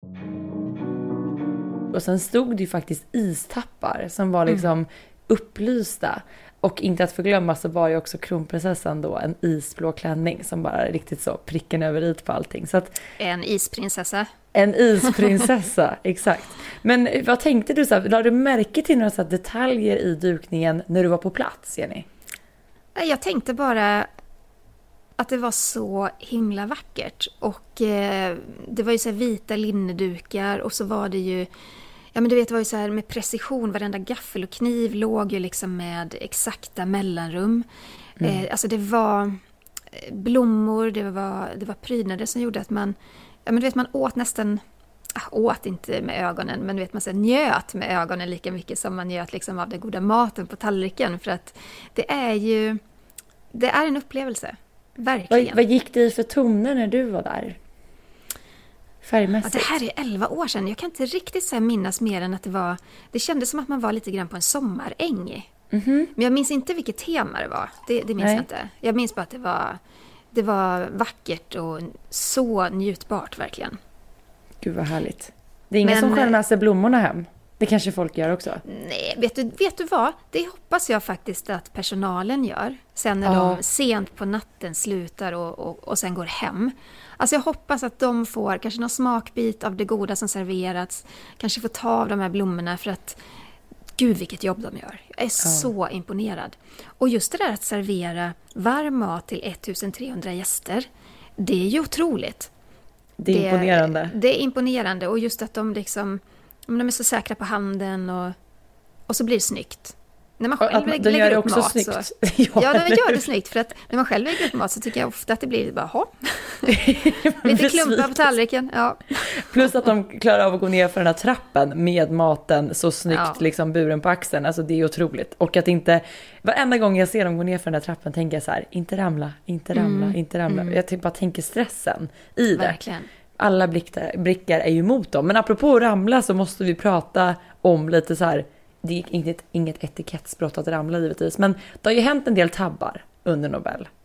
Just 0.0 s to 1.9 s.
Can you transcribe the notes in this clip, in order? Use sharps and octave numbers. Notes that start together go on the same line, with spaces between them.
F#2
D#3 G#3
F#2
D#3 G#3
B2
F#3 B3 D4 F#4
B2
F#3 B3 D4 F#4
D3
F#3 A#3 D4
D3
F#3 A#3 D4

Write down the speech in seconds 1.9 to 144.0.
Och sen stod det ju faktiskt istappar som var liksom upplysta. Och inte att förglömma så var ju också kronprinsessan då en isblå klänning som bara riktigt så pricken över i på allting. Så att En isprinsessa. En isprinsessa, exakt. Men vad tänkte du, så här, lade du märke till några så detaljer i dukningen när du var på plats, Jenny? Jag tänkte bara att det var så himla vackert. Och eh, det var ju så vita linnedukar och så var det ju Ja men du vet det var ju så här med precision, varenda gaffel och kniv låg ju liksom med exakta mellanrum. Eh, alltså det var blommor, det var, det var prydnader som gjorde att man, ja men du vet man åt nästan, ah, åt inte med ögonen, men du vet man så njöt med ögonen lika mycket som man njöt liksom av den goda maten på tallriken. För att det är ju, det är en upplevelse. Verkligen. Vad, vad gick det i för toner när du var där? Ja, Färgmässigt? det här är 11 år sedan. Jag kan inte riktigt så minnas mer än att det var... Det kändes som att man var lite grann på en sommaräng. Mhm. Men jag minns inte vilket tema det var. Det, det minns Nej. jag inte. Jag minns bara att det var, det var vackert och så njutbart verkligen. Gud vad härligt. Det är ingen Men- som skär med sig blommorna hem? Det kanske folk gör också? Nej, vet du, vet du vad? Det hoppas jag faktiskt att personalen gör. Sen när Ja. de sent på natten slutar och, och, och sen går hem. Alltså jag hoppas att de får kanske någon smakbit av det goda som serverats. Kanske får ta av de här blommorna för att Gud vilket jobb de gör. Jag är så imponerad. Och just det där att servera varm mat till 1300 gäster. Det är ju otroligt. Det är imponerande. Det är imponerande och just att de liksom, de är så säkra på handen och, och så blir det snyggt. När man själv att lägger, gör det upp också mat snyggt. så... ja, Ja, de gör det snyggt för att när man själv lägger upp mat så tycker jag ofta att det blir bara, "Jaha." Lite klumpar på tallriken. Ja. Plus att de klarar av att gå ner för den här trappen med maten så snyggt Ja. liksom buren på axeln. Alltså det är otroligt. Och att inte, varenda gång jag ser dem gå ner för den här trappen tänker jag så här, inte ramla, inte ramla, Mm. inte ramla. Jag typ bara tänker stressen i det. Verkligen. Alla blickar, blickar är ju emot dem. Men apropå att ramla så måste vi prata om lite så här, det är inget, inget etikettsbrott att ramla givetvis, men det har ju hänt en del tabbar under Nobel.